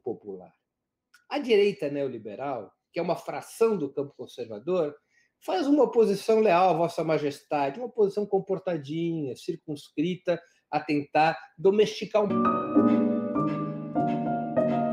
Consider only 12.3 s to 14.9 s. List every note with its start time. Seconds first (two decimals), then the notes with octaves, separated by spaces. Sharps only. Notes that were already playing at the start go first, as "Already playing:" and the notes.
Already playing: A#2 F#3 D4 D6
12.45 D#6
12.75 A#2 G#3 B3 D4
13.35 D#3 G#3 D4 D6
13.95 D#3 F#3 A#3 D4 F5
14.26 F5
14.56 D3 F#3 A#3 D#5
14.71 F5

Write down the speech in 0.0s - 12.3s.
popular. A direita neoliberal, que é uma fração do campo conservador, faz uma oposição leal à Vossa Majestade, uma oposição comportadinha, circunscrita a tentar domesticar um